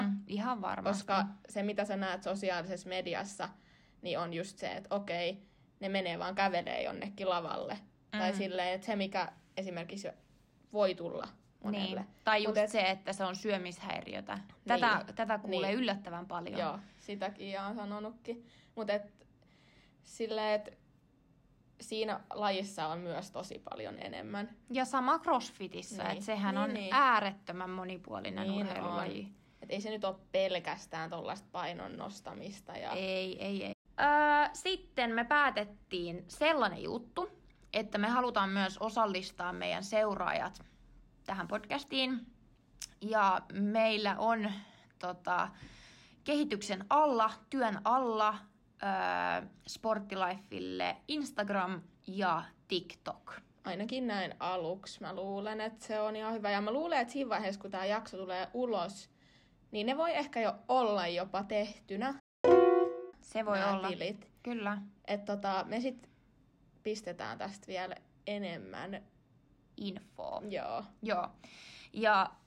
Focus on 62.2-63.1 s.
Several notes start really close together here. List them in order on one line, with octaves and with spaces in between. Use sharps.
B4 F4 F#4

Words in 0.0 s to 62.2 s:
Mm, ihan varmasti. Koska se, mitä sä näet sosiaalisessa mediassa, niin on just se, että okei, ne menee vaan kävelee jonnekin lavalle. Mm. Tai silleen, että se, mikä esimerkiksi voi tulla monelle. Niin. Tai just Mut et- se, että se on syömishäiriötä. Tätä, Niin. tätä kuulee Niin. yllättävän paljon. Joo, sitäkin on sanonutkin. Mutta et, silleen, että siinä lajissa on myös tosi paljon enemmän. Ja sama crossfitissä, Niin. että sehän Niin, on niin. äärettömän monipuolinen Niin urheilulaji. on. Et ei se nyt ole pelkästään tuollaista painon nostamista. Ja... Ei, ei, ei. Öö, sitten me päätettiin sellainen juttu, että me halutaan myös osallistaa meidän seuraajat tähän podcastiin. Ja meillä on tota, kehityksen alla, työn alla öö, Sporttilifelle Instagram ja TikTok. Ainakin näin aluksi. Mä luulen, että se on ihan hyvä. Ja mä luulen, että siinä vaiheessa, kun tämä jakso tulee ulos, niin ne voi ehkä jo olla jopa tehtynä.